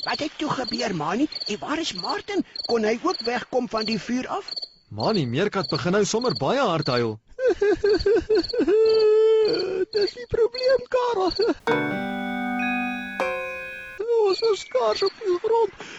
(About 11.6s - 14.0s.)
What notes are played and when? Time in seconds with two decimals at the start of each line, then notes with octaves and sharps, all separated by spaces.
11.67 B2 D3 A3 A#4 B4 F#6 G6 C#7
11.91 G3 B3
12.59 G#6 D#7
13.20 F#3 C5 D7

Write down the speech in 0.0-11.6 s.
Wat het toe gebeur, Mani? En waar is Martin? Kon hy ook wegkom van die vuur af? Mani meerkat begin nou sommer baie hard huil. Dis die probleem, Karel.